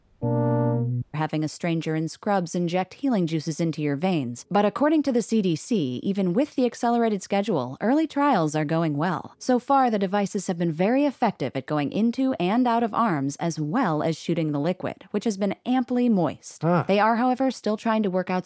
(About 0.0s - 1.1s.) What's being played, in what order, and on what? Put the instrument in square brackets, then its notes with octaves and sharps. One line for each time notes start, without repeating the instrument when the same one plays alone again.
[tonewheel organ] B2 [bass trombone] A#3 [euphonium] D4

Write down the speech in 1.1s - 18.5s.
having a stranger in scrubs inject healing juices into your veins. But according to the CDC, even with the accelerated schedule, early trials are going well. So far, the devices have been very effective at going into and out of arms as well as shooting the liquid, which has been amply moist. Ah. They are, however, still trying to work out